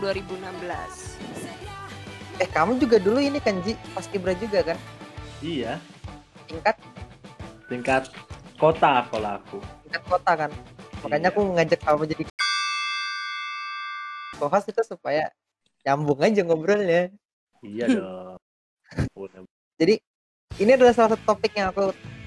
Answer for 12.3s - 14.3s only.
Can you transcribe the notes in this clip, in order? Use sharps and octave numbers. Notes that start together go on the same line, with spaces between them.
D6 F#6 G6 C7 C#7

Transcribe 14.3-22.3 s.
co-host itu supaya nyambung aja ngobrolnya. Iya dong. Jadi ini adalah salah satu topik yang aku